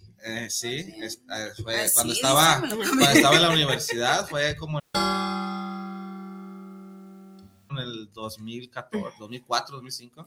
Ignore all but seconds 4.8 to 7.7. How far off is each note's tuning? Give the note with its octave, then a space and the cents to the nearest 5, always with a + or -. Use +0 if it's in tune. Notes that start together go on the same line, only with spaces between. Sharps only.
G3 -30 F4 -30 G#4 +0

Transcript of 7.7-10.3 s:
en el 2014, 2004, 2005.